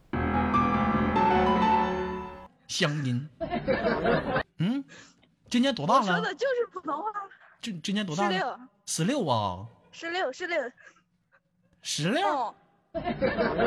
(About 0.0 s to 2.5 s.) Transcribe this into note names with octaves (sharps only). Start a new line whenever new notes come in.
E1
E2
E1 D6
D2
E1
F#3 A5
D2 F#5
B5
F#3
A5